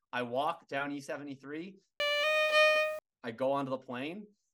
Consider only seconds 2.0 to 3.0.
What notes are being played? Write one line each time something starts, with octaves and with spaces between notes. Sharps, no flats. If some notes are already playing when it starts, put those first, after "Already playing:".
Already playing: D5
D#5
D#5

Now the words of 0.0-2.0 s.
I walk down E73,